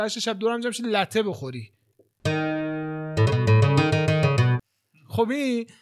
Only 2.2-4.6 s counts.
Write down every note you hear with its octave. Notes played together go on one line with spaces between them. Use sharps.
D#3
A2
C#3
B2
A2
C#3
D#3
D#3
D#3
C#3
B2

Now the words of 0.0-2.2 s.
8 شب دور هم جمع latte بخوری.